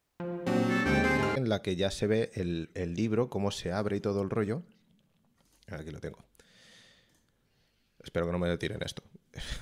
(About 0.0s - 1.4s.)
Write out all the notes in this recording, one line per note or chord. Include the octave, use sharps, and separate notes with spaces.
F3
A#2 F#3 C4 D4 F#4 G4
A4
D#2 D3 G#3 C4 G4 G5
C4 G#4 C6
G#2 C3 A3 F6